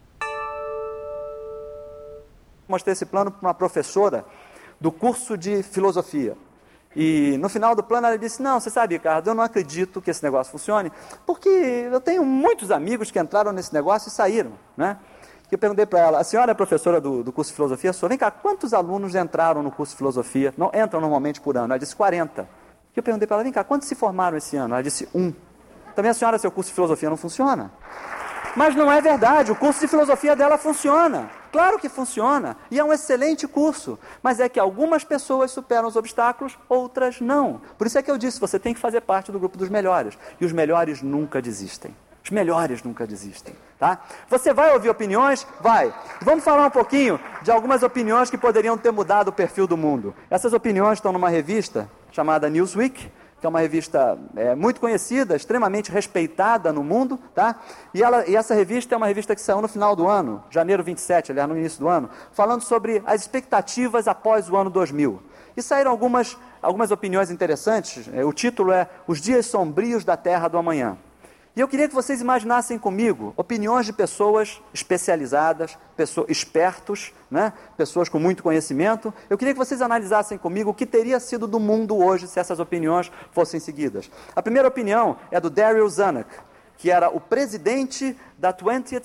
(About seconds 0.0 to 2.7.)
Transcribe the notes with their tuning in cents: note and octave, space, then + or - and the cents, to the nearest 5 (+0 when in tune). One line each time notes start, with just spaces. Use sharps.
A4 +0 D5 +0 E6 +0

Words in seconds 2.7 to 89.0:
mostrei esse plano para uma professora do curso de filosofia. E no final do plano ela disse: Não, você sabe, Ricardo, eu não acredito que esse negócio funcione, porque eu tenho muitos amigos que entraram nesse negócio e saíram. Né? Que eu perguntei para ela, a senhora é professora do, do curso de filosofia? Sou, vem cá, quantos alunos entraram no curso de filosofia? Não, entram normalmente por ano. Ela disse 40. Que eu perguntei para ela, vem cá, quantos se formaram esse ano? Ela disse um. Também a senhora, seu curso de filosofia não funciona? Mas não é verdade, o curso de filosofia dela funciona. Claro que funciona, e é um excelente curso, mas é que algumas pessoas superam os obstáculos, outras não. Por isso é que eu disse, você tem que fazer parte do grupo dos melhores, e os melhores nunca desistem. Os melhores nunca desistem, tá? Você vai ouvir opiniões? Vai. Vamos falar um pouquinho de algumas opiniões que poderiam ter mudado o perfil do mundo. Essas opiniões estão numa revista chamada Newsweek, que é uma revista é, muito conhecida, extremamente respeitada no mundo, tá? E, ela, e essa revista é uma revista que saiu no final do ano, janeiro 27, aliás, no início do ano, falando sobre as expectativas após o ano 2000. E saíram algumas, algumas opiniões interessantes. É, o título é Os Dias Sombrios da Terra do Amanhã. E eu queria que vocês imaginassem comigo opiniões de pessoas especializadas, pessoas, espertos, né? pessoas com muito conhecimento. Eu queria que vocês analisassem comigo o que teria sido do mundo hoje se essas opiniões fossem seguidas. A primeira opinião é do Daryl Zanuck, que era o presidente da 20th